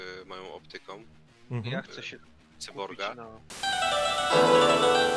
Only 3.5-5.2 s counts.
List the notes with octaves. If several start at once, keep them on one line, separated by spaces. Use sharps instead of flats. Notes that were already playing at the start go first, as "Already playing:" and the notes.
G5
F#5
E5
D5
E5
F#5
E2 D3 A3 C#4 E4
B4
C#5
D5
E5
F#5
G5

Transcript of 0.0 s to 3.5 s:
y, moją optyką Mhm. Ja chcę się cyborga na...